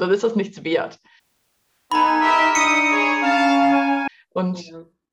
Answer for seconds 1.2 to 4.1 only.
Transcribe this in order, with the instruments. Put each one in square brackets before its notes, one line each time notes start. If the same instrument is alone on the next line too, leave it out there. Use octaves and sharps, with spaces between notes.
[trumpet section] B3 A4 G#5 [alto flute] D#4 [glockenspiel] A#5 B5
[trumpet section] G4 A#4 E5
[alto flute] D4 [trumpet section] E4 D#5 D#6 [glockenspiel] C#7 D#7
[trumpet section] G#4 C#5
[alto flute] C#4 [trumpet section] F5 A5
[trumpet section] G#5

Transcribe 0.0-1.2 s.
dann ist das nichts wert.